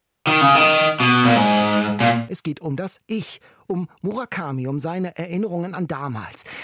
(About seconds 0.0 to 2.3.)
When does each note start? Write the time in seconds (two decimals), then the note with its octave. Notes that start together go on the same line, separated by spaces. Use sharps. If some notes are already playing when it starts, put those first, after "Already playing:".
0.27 D#3
0.41 C#3
0.55 D#3
1.00 B2
1.25 A#2
1.36 G#2
2.00 A#2